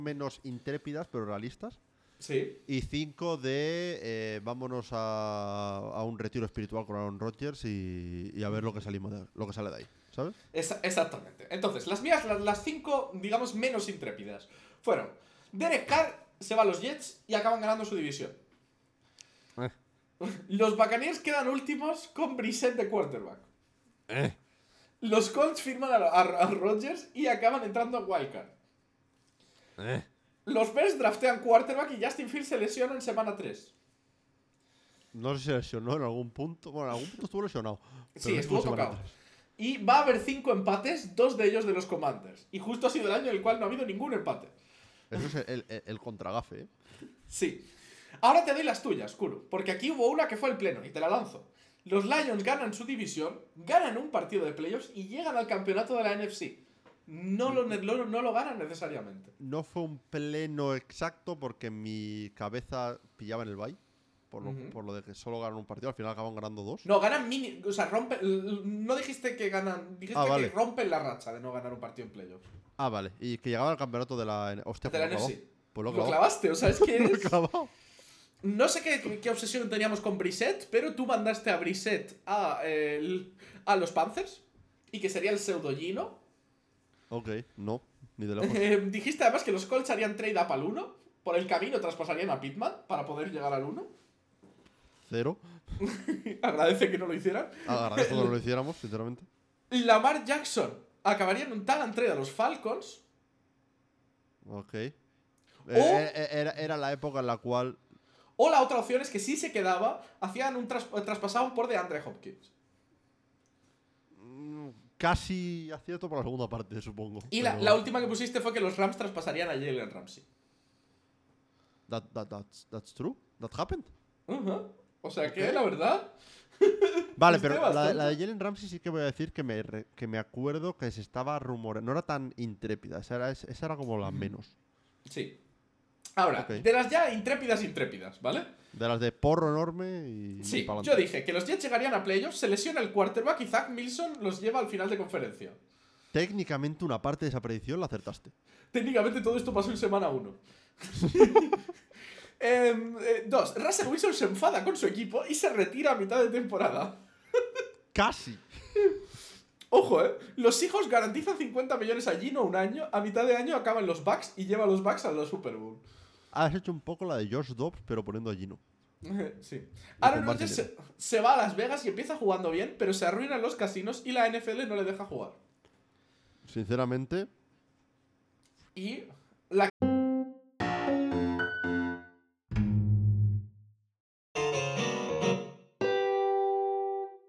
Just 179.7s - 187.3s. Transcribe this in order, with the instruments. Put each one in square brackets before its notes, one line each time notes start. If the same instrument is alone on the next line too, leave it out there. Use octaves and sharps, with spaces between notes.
[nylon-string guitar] C4
[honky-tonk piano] A#1
C#4
F2
F#6
F2
[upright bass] A1 G#2
[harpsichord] D3 D#4 F4 C6
C#3 F4 G#4 C5
G3 G#3 A#3 B3 D4 F#4
D#2
A#2 C#3 F#3 G#3 A#3 C4
[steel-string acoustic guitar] G4 B4